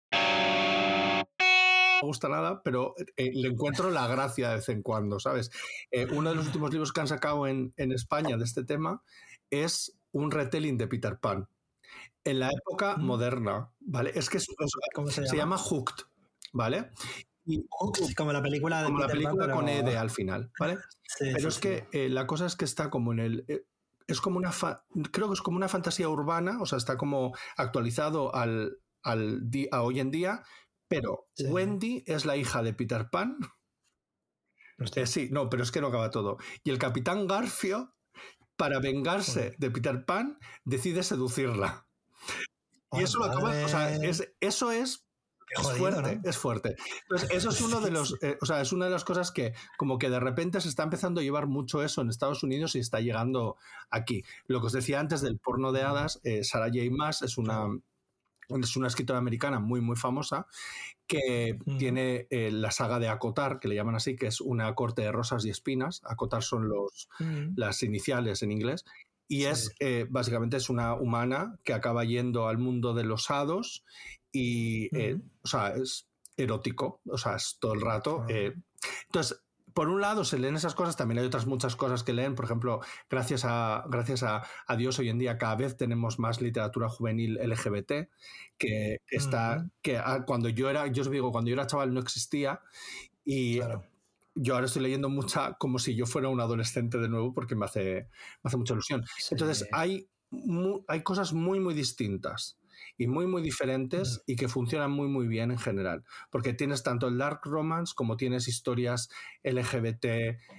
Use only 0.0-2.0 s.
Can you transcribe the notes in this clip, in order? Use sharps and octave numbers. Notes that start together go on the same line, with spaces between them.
G2 F#3
F#4